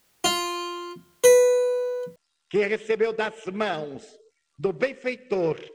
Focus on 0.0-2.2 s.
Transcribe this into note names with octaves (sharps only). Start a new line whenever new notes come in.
F4
B4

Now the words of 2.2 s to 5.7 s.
que recebeu das mãos do benfeitor